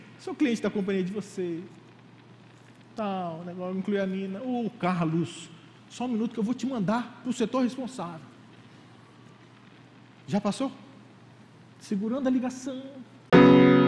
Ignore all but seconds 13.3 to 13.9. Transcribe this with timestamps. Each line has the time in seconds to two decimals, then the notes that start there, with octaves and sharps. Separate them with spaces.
13.33 C#3 F#3 B3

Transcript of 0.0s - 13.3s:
Sou cliente da companhia de você. Tal, negócio, inclui a Nina. Ô oh, Carlos, só um minuto que eu vou te mandar para o setor responsável. Já passou? Segurando a ligação.